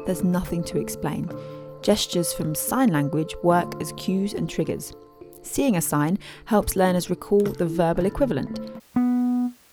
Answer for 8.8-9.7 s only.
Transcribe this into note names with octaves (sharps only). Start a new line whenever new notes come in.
B3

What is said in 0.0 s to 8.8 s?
There's nothing to explain. Gestures from sign language work as cues and triggers. Seeing a sign helps learners recall the verbal equivalent.